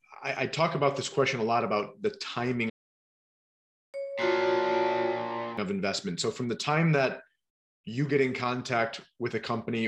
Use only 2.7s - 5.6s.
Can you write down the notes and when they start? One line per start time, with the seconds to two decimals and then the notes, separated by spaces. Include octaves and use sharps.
3.94 C#5
4.19 A#2 D4 F4 F#4 C#5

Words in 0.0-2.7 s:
I, I, talk about this question a lot about the timing